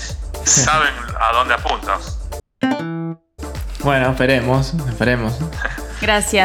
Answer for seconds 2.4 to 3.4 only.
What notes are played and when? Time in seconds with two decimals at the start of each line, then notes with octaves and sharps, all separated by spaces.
2.63 C4
2.71 D4
2.79 E3